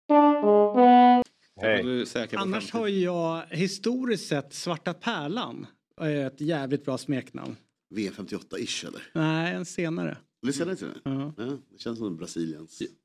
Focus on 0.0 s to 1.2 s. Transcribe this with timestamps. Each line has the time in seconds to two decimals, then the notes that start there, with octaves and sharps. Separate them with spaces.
0.10 D4
0.42 G#3
0.75 B3